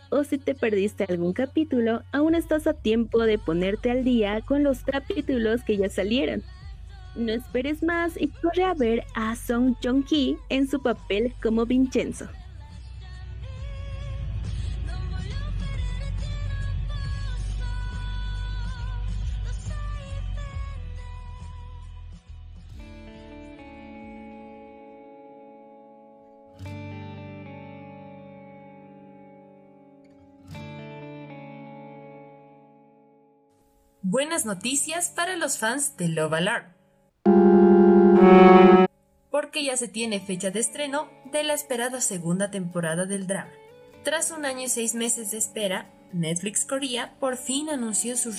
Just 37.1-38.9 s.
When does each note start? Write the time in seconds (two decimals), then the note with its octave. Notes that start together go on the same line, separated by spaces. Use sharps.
37.26 G3 G#3 F4
38.18 F#3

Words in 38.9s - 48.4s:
porque ya se tiene fecha de estreno de la esperada segunda temporada del drama. Tras un año y seis meses de espera, Netflix Korea por fin anunció en sus